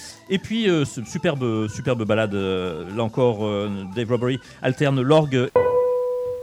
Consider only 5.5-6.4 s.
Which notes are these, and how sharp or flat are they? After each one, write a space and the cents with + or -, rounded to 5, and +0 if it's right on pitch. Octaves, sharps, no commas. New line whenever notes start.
B4 +5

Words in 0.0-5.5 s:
et puis euh, ce superbe, superbe balade, euh, là encore, euh, Dave Robbery alterne l'orgue